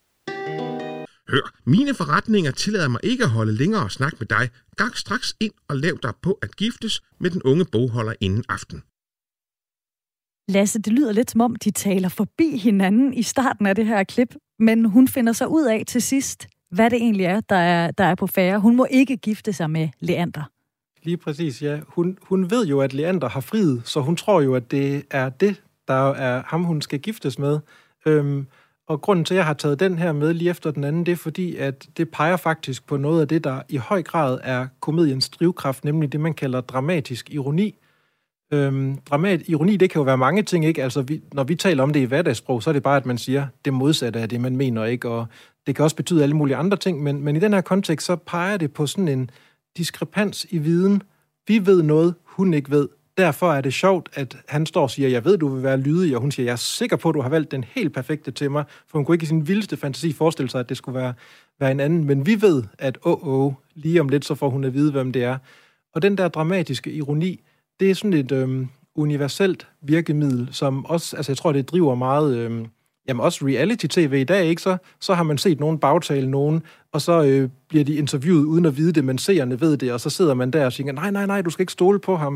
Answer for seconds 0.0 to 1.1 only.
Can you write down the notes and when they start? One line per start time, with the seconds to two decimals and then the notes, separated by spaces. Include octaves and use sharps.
0.27 G4
0.46 D#3
0.58 B3
0.80 D#5